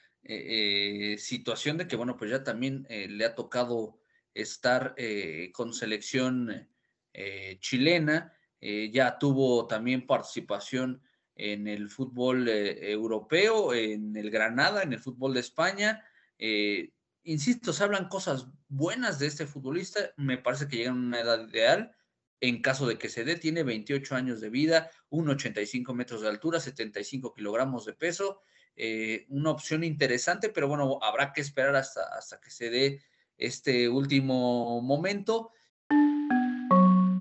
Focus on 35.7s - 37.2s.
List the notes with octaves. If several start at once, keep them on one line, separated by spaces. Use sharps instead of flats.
D4
B3
F#3